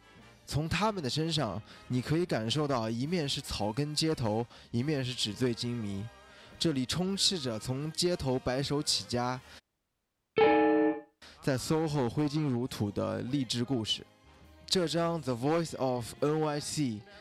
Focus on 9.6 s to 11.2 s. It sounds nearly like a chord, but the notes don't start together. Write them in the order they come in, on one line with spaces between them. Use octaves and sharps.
A4 G#5 D5 D#4